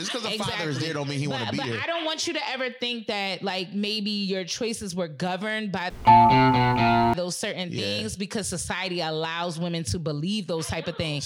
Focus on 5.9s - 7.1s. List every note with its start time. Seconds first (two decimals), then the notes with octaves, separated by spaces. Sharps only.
6.07 A#2 A5
6.30 C3
6.54 B2
6.78 A#2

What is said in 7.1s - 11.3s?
those certain Yeah. things because society allows women to believe those type of things.